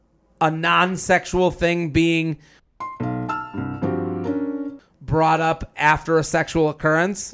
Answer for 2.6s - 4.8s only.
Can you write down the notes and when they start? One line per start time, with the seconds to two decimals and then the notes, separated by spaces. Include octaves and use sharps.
2.80 C6
3.00 B1 F5
3.29 A5 E6 F6
3.54 C2 G2
3.82 G2 F3 C4 F#4 G4
4.24 C#4 D4 A#4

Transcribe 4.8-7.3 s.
brought up after a sexual occurrence.